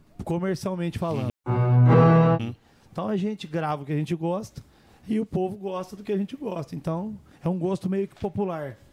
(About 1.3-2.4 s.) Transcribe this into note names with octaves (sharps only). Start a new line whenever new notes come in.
B2
E3